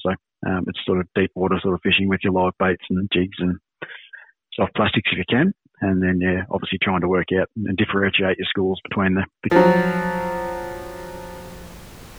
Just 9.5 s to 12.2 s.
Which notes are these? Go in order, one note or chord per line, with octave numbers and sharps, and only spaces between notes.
F3 F#3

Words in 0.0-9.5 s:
So um, it's sort of deep water sort of fishing with your live baits and jigs and soft plastics if you can. And then, yeah, obviously trying to work out and differentiate your schools between the, the